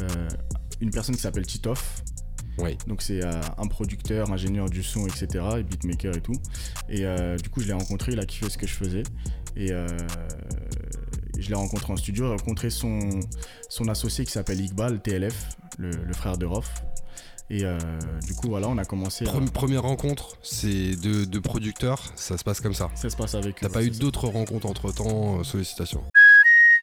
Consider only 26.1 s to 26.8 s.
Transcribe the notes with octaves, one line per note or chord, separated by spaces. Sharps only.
G#6
A#6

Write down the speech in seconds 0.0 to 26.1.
une personne qui s'appelle Titoff. Oui. Donc, c'est euh, un producteur, ingénieur du son, etc. Et beatmaker et tout. Et euh, du coup, je l'ai rencontré, il a kiffé ce que je faisais. Et euh, je l'ai rencontré en studio. J'ai rencontré son, son associé qui s'appelle Iqbal, TLF, le, le frère de Rof. Et euh, du coup, voilà, on a commencé. à- Premi- première rencontre, c'est de, de producteurs, ça se passe comme ça. Ça se passe avec. T'as pas eu d'autres rencontres entre temps, sollicitations.